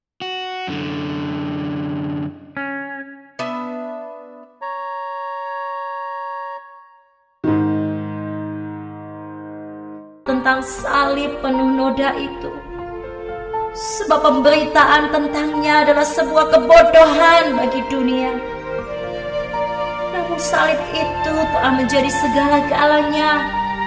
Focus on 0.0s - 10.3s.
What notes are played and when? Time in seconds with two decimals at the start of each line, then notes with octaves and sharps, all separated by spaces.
0.22 F#4
0.67 F#2 D3
2.57 C#4
3.39 B3 D4 E5
4.62 C#5 A#5
7.44 G#2 D#3